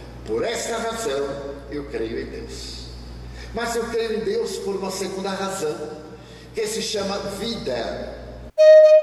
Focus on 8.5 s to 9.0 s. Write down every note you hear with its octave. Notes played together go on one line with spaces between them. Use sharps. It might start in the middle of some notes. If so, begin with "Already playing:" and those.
D#5
D#5